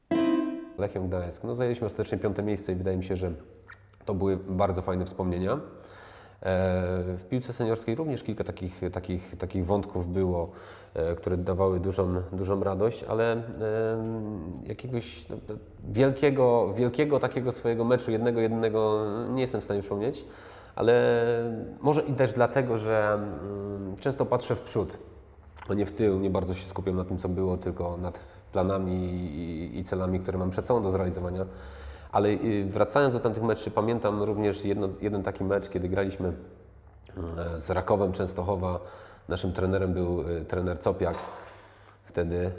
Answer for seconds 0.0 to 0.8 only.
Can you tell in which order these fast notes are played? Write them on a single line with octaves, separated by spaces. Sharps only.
E4 C4 D#4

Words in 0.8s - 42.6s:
Lechem Gdańsk. No, zajęliśmy ostatecznie piąte miejsce i wydaje mi się, że to były bardzo fajne wspomnienia. E, W piłce seniorskiej również kilka takich, takich, takich wątków było, e, które dawały dużą, dużą radość, ale jakiegoś no, to wielkiego, wielkiego takiego swojego meczu, jednego, jednego nie jestem w stanie przypomnieć, ale może i też dlatego, że mm, często patrzę w przód, nie w tył, nie bardzo się skupiam na tym, co było, tylko nad planami i, i celami, które mam przed sobą do zrealizowania. Ale y, wracając do tamtych meczy, pamiętam również jedno, jeden taki mecz, kiedy graliśmy e, z Rakowem Częstochowa. Naszym trenerem był e, trener Copiak. Wtedy